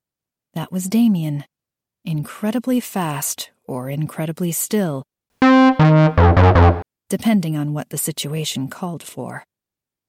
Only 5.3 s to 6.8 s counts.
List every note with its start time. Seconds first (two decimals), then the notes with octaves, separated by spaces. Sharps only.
5.42 C4
5.79 D#3
6.18 F2
6.37 F#2
6.55 F2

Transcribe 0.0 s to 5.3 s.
That was Damien, incredibly fast or incredibly still,